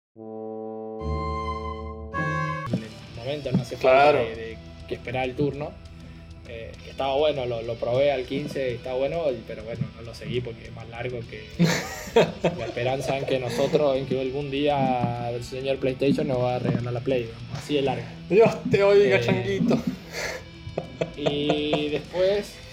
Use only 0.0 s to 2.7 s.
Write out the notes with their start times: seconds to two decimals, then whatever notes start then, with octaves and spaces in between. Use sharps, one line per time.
0.18 A2
1.01 D#2 C6
2.13 F2 D#3 C5 C#5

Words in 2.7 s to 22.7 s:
en el momento, no hace falta Claro. de, de que esperar el turno. Eh, que estaba bueno, lo, lo probé al 15, está bueno, pero bueno, no lo seguí porque es más largo que la esperanza en que nosotros, en que algún día el señor PlayStation nos va a regalar la Play, ¿no? así de larga. Dios te oiga, Eh, changuito. Y después,